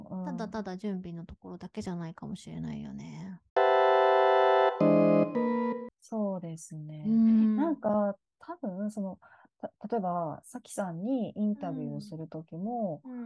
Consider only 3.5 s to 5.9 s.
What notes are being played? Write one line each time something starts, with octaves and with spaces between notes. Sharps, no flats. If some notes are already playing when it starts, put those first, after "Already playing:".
G4 B4 C5 E5 F#5 A5
E3 G#3 D4 C5 D#5
A#3 B4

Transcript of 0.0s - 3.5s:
ただただ準備のところだけじゃないかもしれないよね。